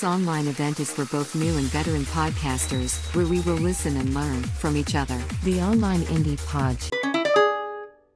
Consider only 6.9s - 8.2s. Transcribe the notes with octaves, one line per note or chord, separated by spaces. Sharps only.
B4
C#4
E4
D5
G#4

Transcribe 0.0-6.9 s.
online event is for both new and veteran podcasters, where we will listen and learn from each other. The online Indie Pods